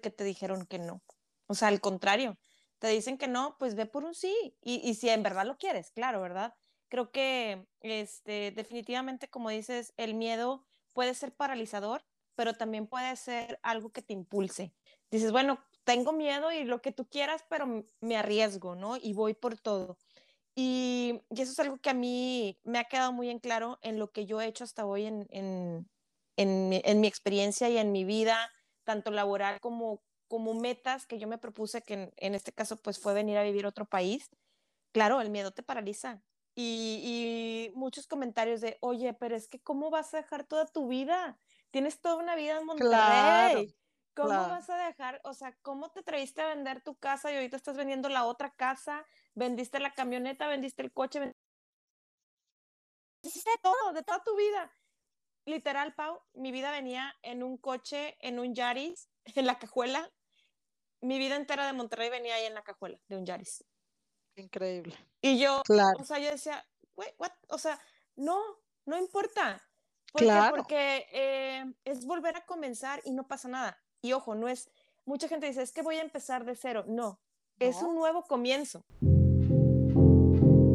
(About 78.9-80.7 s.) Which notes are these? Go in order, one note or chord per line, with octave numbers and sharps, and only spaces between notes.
F1 F2 D#3 G3 C4
F1 F2 D#3 G3 C4
F1 F2 D#3 G3 C4
F1 F2 D#3 G3 C4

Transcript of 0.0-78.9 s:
que te dijeron que no. O sea, al contrario, te dicen que no, pues ve por un sí. Y, y si en verdad lo quieres, claro, ¿verdad? Creo que este, definitivamente, como dices, el miedo puede ser paralizador, pero también puede ser algo que te impulse. Dices, bueno, tengo miedo y lo que tú quieras, pero me arriesgo, ¿no? Y voy por todo. Y, eso es algo que a mí me ha quedado muy en claro en lo que yo he hecho hasta hoy en, en, en, mi, experiencia y en mi vida, tanto laboral como, como metas que yo me propuse, que en, este caso pues fue venir a vivir a otro país. Claro, el miedo te paraliza. Y, y muchos comentarios de, oye, pero es que ¿cómo vas a dejar toda tu vida? Tienes toda una vida en Monterrey. ¿Cómo vas a dejar, o sea, cómo te traíste a vender tu casa y ahorita estás vendiendo la otra casa? Vendiste la camioneta, vendiste el coche, vendiste todo, de toda tu vida. Literal, Pau, mi vida venía en un coche, en un Yaris, en la cajuela. Mi vida entera de Monterrey venía ahí en la cajuela de un Yaris. Increíble. Y yo, o sea, yo decía, what? O sea, no, no importa. Claro. Porque eh, es volver a comenzar y no pasa nada. Y ojo, no es, mucha gente dice, es que voy a empezar de cero. No, es un nuevo comienzo,